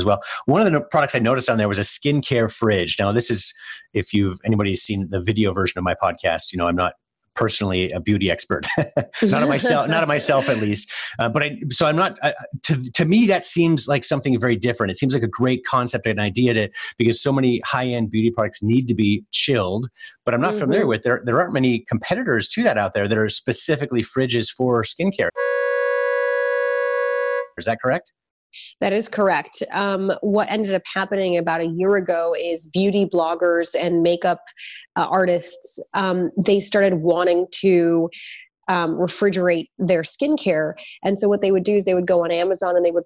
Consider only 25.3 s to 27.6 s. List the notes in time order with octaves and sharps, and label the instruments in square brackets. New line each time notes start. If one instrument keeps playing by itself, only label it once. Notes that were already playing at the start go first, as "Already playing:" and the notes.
[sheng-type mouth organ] B4 C#5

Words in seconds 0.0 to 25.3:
well. One of the products I noticed on there was a skincare fridge. Now, this is if you've anybody's seen the video version of my podcast, you know, I'm not personally a beauty expert, not of myself, not of myself at least. Uh, but I, so I'm not. Uh, to to me, that seems like something very different. It seems like a great concept and idea to because so many high end beauty products need to be chilled. But I'm not mm-hmm. familiar with there. There aren't many competitors to that out there that are specifically fridges for skincare.